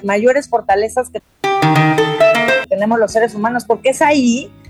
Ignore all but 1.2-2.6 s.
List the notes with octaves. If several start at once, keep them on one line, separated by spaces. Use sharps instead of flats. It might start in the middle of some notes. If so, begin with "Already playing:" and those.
G4
D#3
D#3
A4
E5
A#3
C5